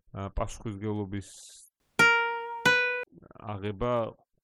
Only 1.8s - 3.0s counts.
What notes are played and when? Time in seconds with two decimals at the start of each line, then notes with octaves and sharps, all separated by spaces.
1.99 A#4
2.66 B4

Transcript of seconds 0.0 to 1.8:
პასუხისგებლობის